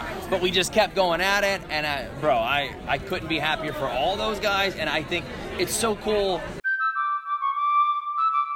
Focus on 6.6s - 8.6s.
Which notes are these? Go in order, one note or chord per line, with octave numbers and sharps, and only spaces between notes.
G6
E6
D6
D6
C#6
D6
E6
D6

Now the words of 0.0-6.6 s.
but we just kept going at it. And I, bro, I, I couldn't be happier for all those guys. And I think it's so cool